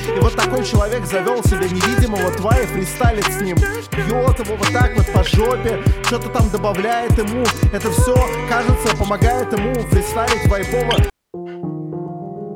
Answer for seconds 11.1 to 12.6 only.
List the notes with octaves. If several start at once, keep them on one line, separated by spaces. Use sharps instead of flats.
F3
D#3
F3
F3
G3
G#3